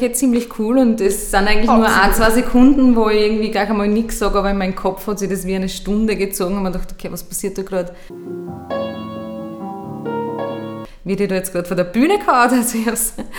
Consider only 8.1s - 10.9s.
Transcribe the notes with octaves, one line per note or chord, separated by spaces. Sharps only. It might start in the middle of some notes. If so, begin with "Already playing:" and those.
Already playing: C#3 F3
F3
F2
A2 C#5
A2
A2
E3
G3
D2
A2 A#4
A2
C#5
A2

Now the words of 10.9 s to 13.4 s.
Wird ich da jetzt gerade von der Bühne gehauen? Also ich habe es